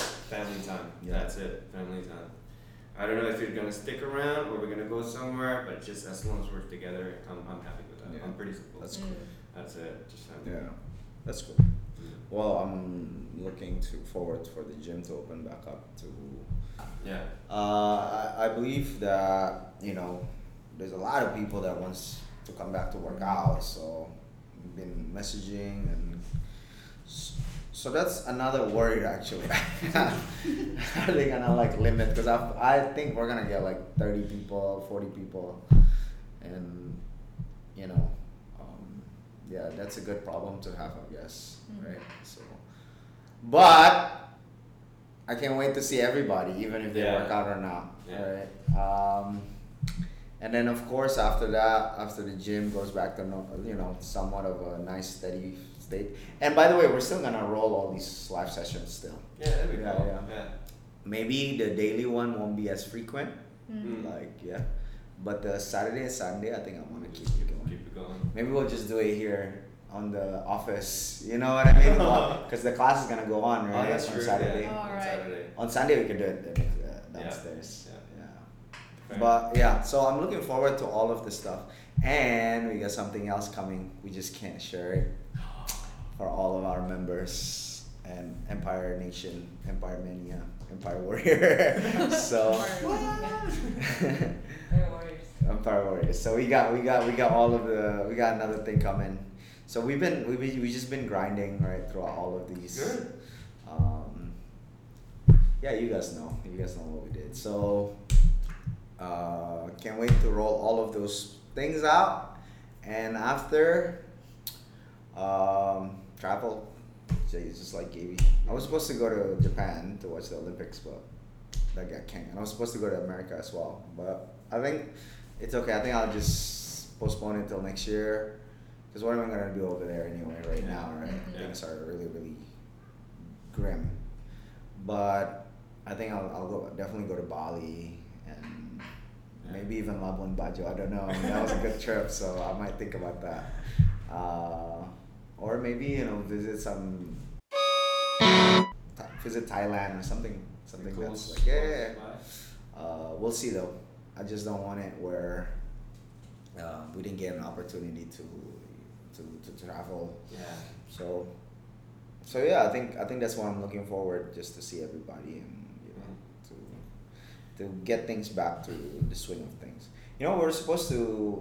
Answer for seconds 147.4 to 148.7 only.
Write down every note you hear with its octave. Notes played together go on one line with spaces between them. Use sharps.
C#5 D#6
F#3 A3 B5